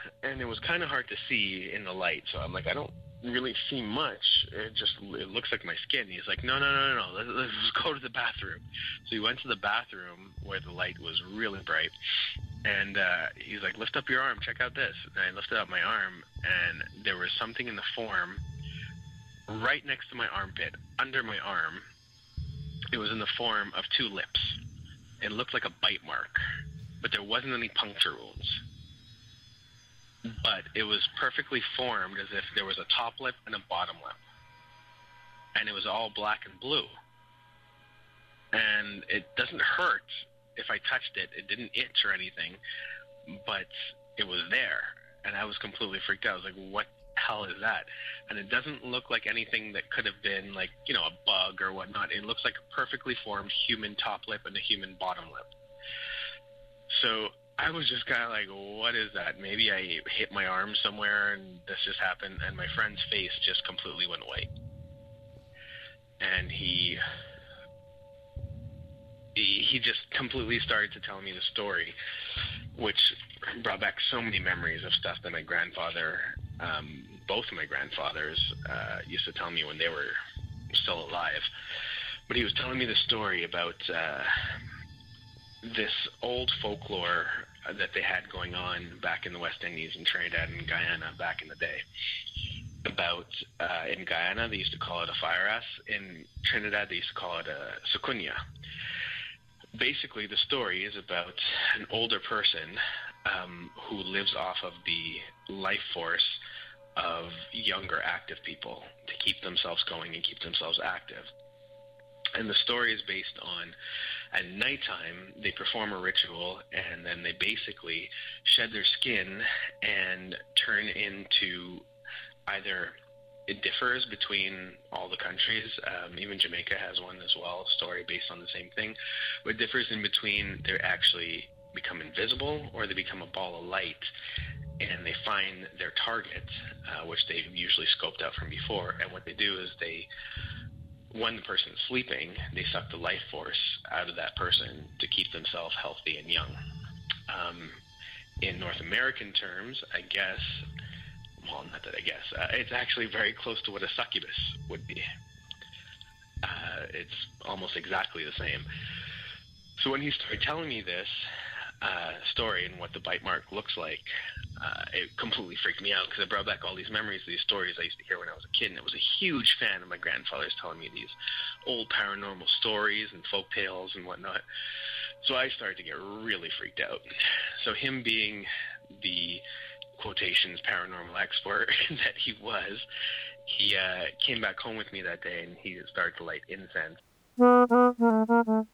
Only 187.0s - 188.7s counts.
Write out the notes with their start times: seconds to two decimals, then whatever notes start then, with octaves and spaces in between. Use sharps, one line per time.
187.38 B3
187.70 A#3
187.74 B3
187.99 A#3
188.10 A3
188.28 A#3
188.46 A3